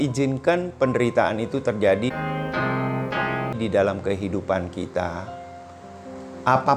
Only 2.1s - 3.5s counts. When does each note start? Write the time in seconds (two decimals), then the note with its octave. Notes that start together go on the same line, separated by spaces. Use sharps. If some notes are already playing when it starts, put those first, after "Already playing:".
Already playing: D#2 D#3 G#3 C4
2.54 C2 C3 F3 G#3
3.12 C2 C3 F3 G#3 C#4